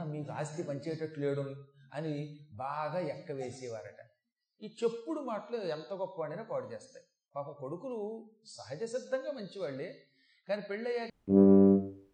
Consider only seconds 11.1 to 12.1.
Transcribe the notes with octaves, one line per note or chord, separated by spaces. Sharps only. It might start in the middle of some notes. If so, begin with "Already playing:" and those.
G2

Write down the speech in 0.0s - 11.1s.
మీకు ఆస్తి పంచేటట్లు లేడు అని బాగా ఎక్క వేసేవారట ఈ చెప్పుడు మాటలు ఎంత గొప్పవాడైనా పాడు చేస్తాయి. పాప కొడుకులు సహజ సిద్ధంగా మంచివాళ్ళే. కానీ పెళ్ళయ్యాక